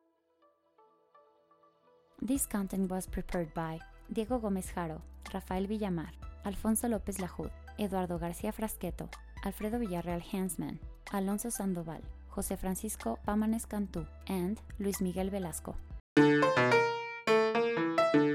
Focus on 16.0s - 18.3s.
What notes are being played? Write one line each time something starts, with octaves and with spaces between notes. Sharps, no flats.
D3
C5
B2
A#4
A3
A#3
E3
E5
D3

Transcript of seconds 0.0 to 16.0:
This content was prepared by Diego Gómez Haro, Rafael Villamar, Alfonso López Lajud, Eduardo García Frasqueto, Alfredo Villarreal Hansman, Alonso Sandoval, José Francisco Pámanes Cantú, and Luis Miguel Velasco.